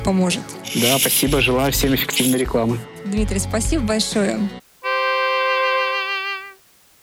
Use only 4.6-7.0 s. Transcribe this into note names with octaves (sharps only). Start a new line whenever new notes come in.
G4 C5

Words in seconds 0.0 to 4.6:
поможет. Да, спасибо, желаю всем эффективной рекламы. Дмитрий, спасибо большое.